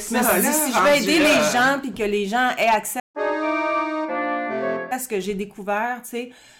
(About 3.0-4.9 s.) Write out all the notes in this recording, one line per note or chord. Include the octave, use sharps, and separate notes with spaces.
D4 D#4 F#4 G#4
E4 D6
F3 A#3 D4
C3 A3
F3 C#5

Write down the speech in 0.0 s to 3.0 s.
ça, dit, là, si je veux aider les gens puis que les gens aient accès